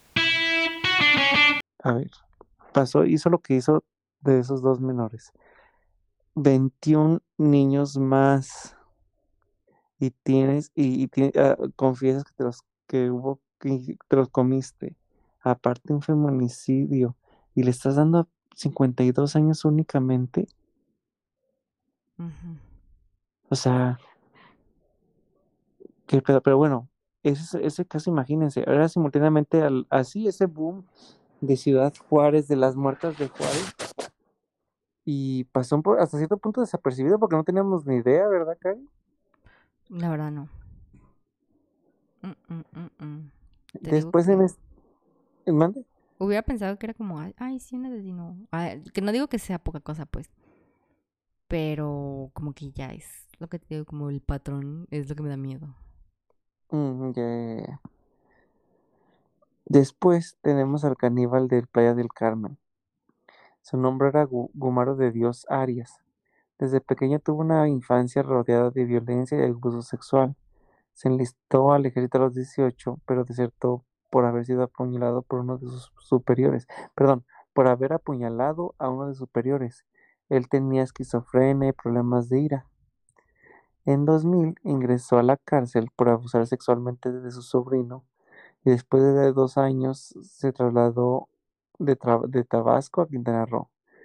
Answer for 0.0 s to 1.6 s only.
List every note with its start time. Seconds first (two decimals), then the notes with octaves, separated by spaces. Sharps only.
0.17 E4
0.85 F#4
1.01 D4
1.18 C#4
1.35 D4